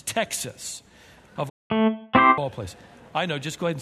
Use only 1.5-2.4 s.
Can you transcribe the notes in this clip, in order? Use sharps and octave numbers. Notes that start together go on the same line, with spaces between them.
A3
C4 E4 G4 C5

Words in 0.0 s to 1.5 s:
Texas of